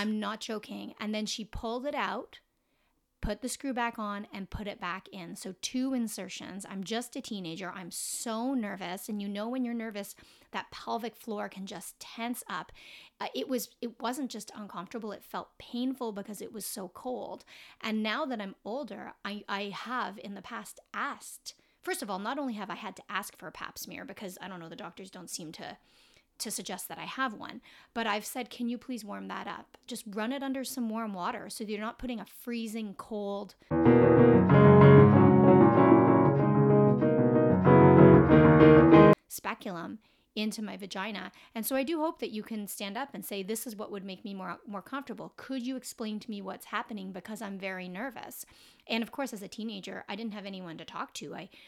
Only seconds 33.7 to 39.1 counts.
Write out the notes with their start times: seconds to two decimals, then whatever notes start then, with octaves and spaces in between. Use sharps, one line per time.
33.71 E2
33.85 B2 A#3
34.02 E2
34.17 B2 A#3
34.33 F#2
34.49 C#3 G#3
34.64 F#2
34.81 C#3 G#3
34.97 G#2
35.13 F#3 C#4
35.28 G#2
35.43 F#3 C#4
35.60 A#2
35.75 F#3 C#4 E4
35.91 A#2
36.07 F#3 C#4 E4
36.23 C#3
36.39 G#3 D#4
36.55 C#3
36.70 G#3 D#4
36.86 B2
37.01 A#3 D#4
37.18 B2
37.33 A#3 D#4
37.50 F#2
37.65 C#3 F#3 B3 E4
37.81 F#2
37.96 C#3 F#3 B3 E4
38.13 D#2
38.29 D#3 A#3 D#4
38.44 D#2
38.60 D#3 A#3 D#4
38.76 E2
38.92 D#3 G#3 D#4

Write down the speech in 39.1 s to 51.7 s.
speculum into my vagina. And so I do hope that you can stand up and say, this is what would make me more more comfortable. Could you explain to me what's happening because I'm very nervous? And of course, as a teenager, I didn't have anyone to talk to. I,